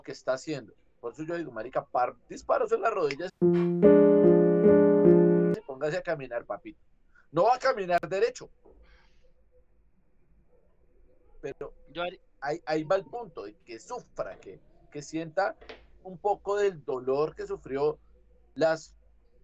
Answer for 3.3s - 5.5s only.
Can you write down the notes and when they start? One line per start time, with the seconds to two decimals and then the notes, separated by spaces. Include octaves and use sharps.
3.41 F3
3.82 G#3 D4
4.23 F3
4.64 G#3 D4
5.05 F3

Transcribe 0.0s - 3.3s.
que está haciendo. Por eso yo digo, marica, par, disparos en las rodillas